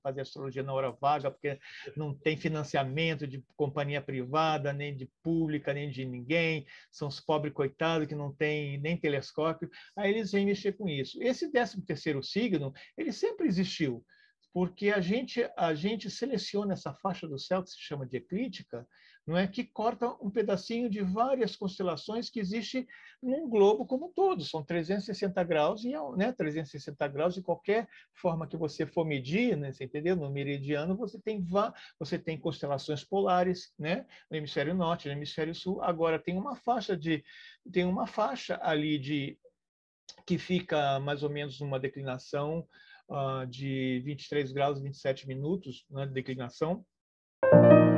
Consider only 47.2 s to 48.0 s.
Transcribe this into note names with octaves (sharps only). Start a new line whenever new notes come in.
C5
A#2 F3 D4 D5
D5
D#4 D#5